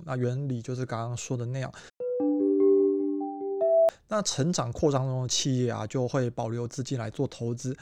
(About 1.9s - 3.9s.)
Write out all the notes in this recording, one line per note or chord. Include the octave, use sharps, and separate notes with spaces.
B4
D4
G4
G4
D4
D4
G5
G4
E5